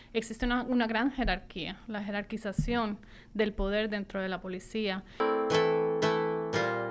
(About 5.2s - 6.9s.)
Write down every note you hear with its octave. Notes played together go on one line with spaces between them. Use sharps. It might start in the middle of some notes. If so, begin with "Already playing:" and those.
Already playing: A3 C4 E4 A#4 D5
E3 A3 E4 A4
E3 A3 E4 A4
A#2 G3 A#3 F4 C5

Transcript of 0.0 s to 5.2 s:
existe una, una gran jerarquía, la jerarquización del poder dentro de la policía